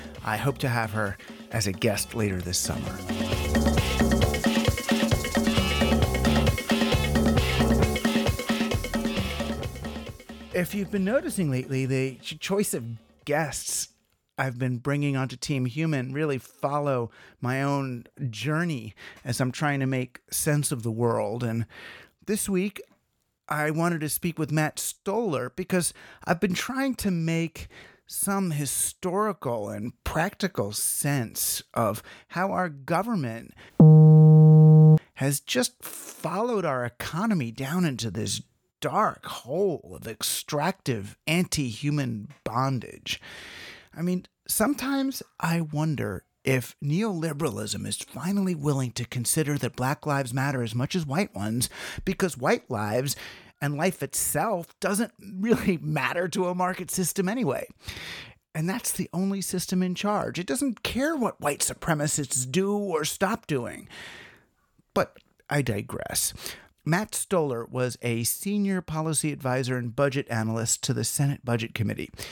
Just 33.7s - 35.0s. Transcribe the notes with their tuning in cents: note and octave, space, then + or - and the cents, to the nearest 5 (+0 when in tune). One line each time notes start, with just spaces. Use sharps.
D#3 +0